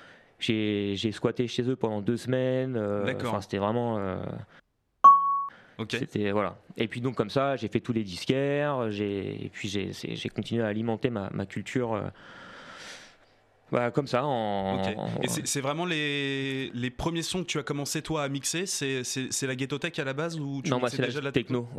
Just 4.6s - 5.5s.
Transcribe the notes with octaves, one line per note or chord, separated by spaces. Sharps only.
C#6